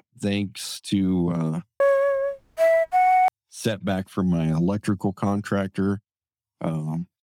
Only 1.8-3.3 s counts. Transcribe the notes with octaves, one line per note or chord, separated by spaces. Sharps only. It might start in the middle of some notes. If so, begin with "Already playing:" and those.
Already playing: C#5
E5
F#5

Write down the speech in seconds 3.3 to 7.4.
setback from my electrical contractor um